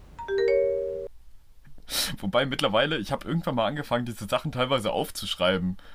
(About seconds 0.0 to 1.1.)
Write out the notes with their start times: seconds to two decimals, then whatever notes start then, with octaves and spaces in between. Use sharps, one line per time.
0.19 A#5
0.28 G4
0.38 A#4
0.48 C#5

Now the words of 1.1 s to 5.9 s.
Wobei mittlerweile, ich habe irgendwann mal angefangen, diese Sachen teilweise aufzuschreiben.